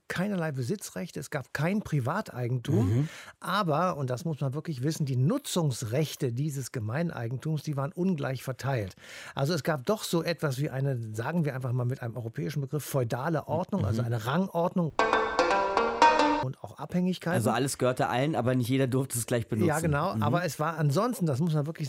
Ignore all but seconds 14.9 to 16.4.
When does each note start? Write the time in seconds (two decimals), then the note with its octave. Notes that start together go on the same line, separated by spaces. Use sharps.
14.99 A3
15.13 A3
15.39 F3
15.51 G3
15.77 A#3
16.02 D#4
16.19 D4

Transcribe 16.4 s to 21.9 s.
und auch Abhängigkeit. Also alles gehörte allen, aber nicht jeder durfte es gleich benutzen. Ja, genau. Mhm. Aber es war ansonsten, das muss man wirklich